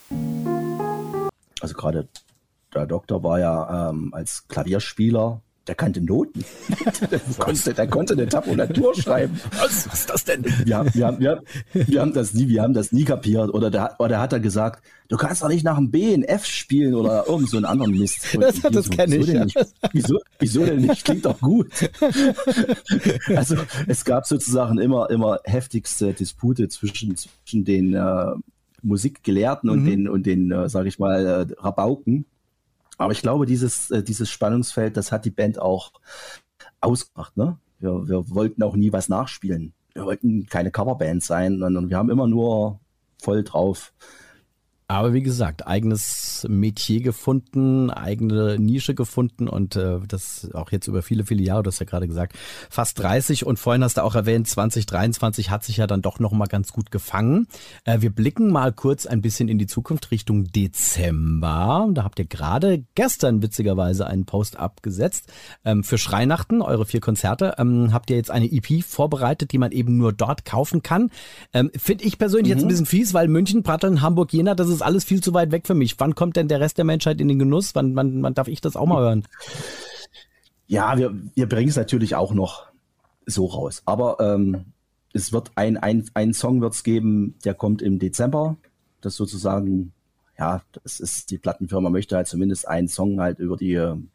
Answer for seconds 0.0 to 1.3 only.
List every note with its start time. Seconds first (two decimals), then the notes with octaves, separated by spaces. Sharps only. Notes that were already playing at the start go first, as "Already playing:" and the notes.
0.11 D#3 A#3 C#4
0.46 F4
0.79 G#4
1.13 G4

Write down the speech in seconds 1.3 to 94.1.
also gerade der Doktor war ja ähm, als Klavierspieler der kannte Noten. der, konnte, der konnte eine Tabulatur schreiben. Was, was ist das denn? Wir haben, wir, haben, wir, haben, wir haben das nie, wir haben das nie kapiert. Oder der, oder der hat er gesagt, du kannst doch nicht nach einem B in F spielen oder irgend so einen anderen Mist. Und das, das kenne ich. Ja. Nicht, wieso, wieso denn nicht? Klingt doch gut. also es gab sozusagen immer, immer heftigste Dispute zwischen, zwischen den äh, Musikgelehrten und mhm. den, und den, äh, sag ich mal, äh, Rabauken. Aber ich glaube, dieses, äh, dieses Spannungsfeld, das hat die Band auch ausgemacht. Ne? Wir, wir wollten auch nie was nachspielen. Wir wollten keine Coverband sein, sondern wir haben immer nur voll drauf aber wie gesagt, eigenes Metier gefunden, eigene Nische gefunden und äh, das auch jetzt über viele, viele Jahre, du hast ja gerade gesagt, fast 30 und vorhin hast du auch erwähnt, 2023 hat sich ja dann doch nochmal ganz gut gefangen. Äh, wir blicken mal kurz ein bisschen in die Zukunft Richtung Dezember. Da habt ihr gerade gestern witzigerweise einen Post abgesetzt ähm, für Schreinachten, eure vier Konzerte. Ähm, habt ihr jetzt eine EP vorbereitet, die man eben nur dort kaufen kann. Ähm, Finde ich persönlich mhm. jetzt ein bisschen fies, weil München, Pratteln, Hamburg, Jena, das ist ist alles viel zu weit weg für mich. Wann kommt denn der Rest der Menschheit in den Genuss? Wann, wann, wann darf ich das auch mal hören? Ja, wir, wir bringen es natürlich auch noch so raus. Aber ähm, es wird ein, ein, ein Song wird es geben, der kommt im Dezember. Das sozusagen, ja, das ist die Plattenfirma möchte halt zumindest einen Song halt über die